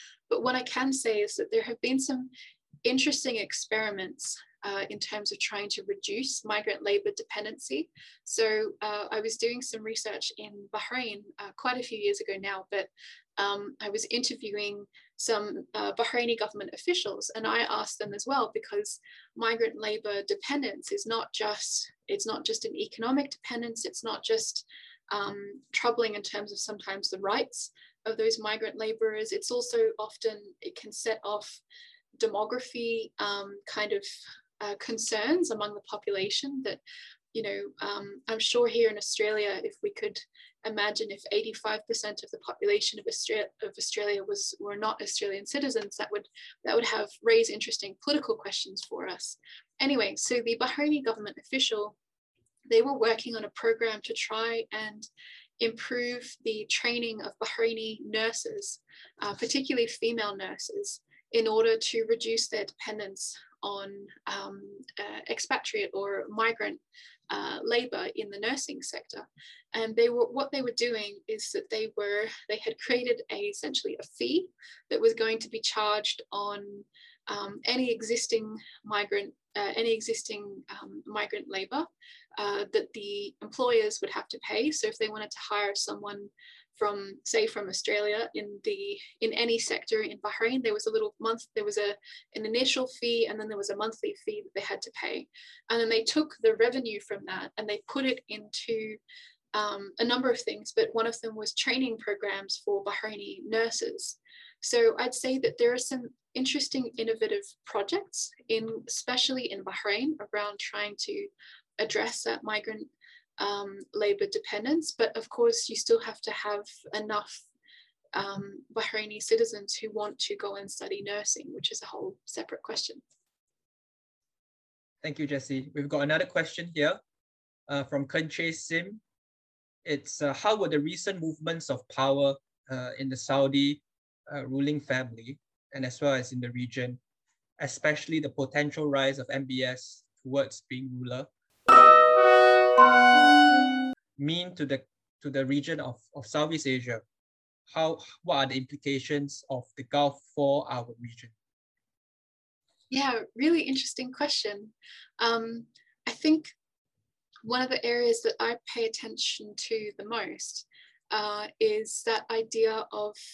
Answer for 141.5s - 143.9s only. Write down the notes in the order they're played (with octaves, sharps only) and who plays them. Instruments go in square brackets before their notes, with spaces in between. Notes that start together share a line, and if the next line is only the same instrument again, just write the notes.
[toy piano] F4 [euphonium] B4 [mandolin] D#5 E6
[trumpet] F#4
[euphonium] B3 [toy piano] B4 B5 C6 [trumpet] F#5
[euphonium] D4
C4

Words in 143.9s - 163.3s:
mean to the to the region of, of Southeast Asia, how what are the implications of the Gulf for our region? Yeah, really interesting question. Um, I think one of the areas that I pay attention to the most uh, is that idea of